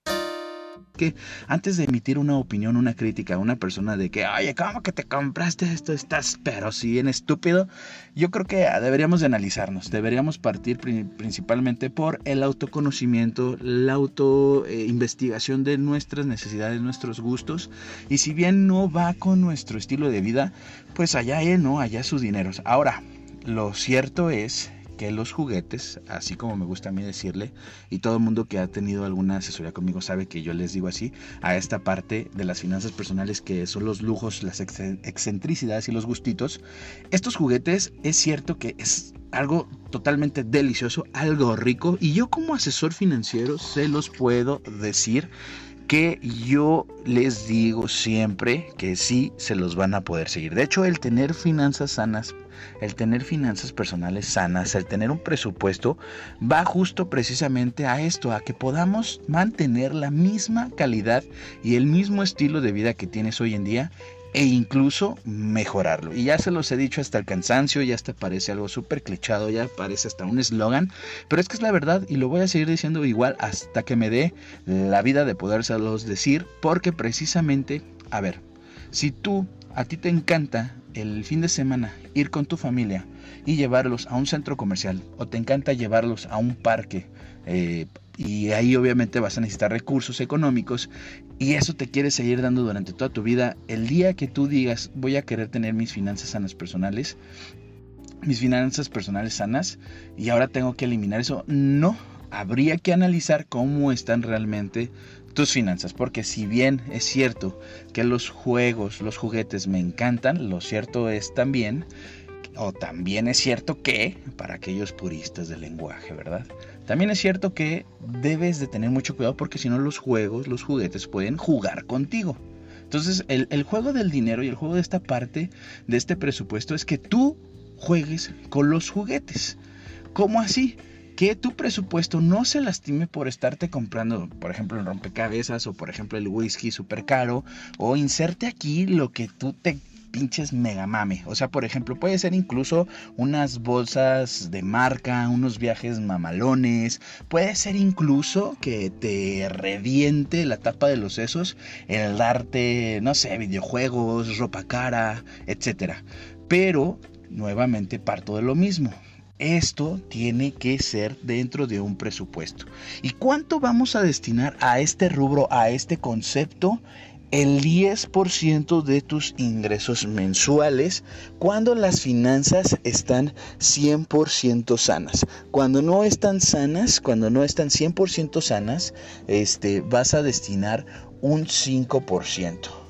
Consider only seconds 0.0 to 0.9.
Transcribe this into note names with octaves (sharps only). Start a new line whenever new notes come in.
D#4 F4 D5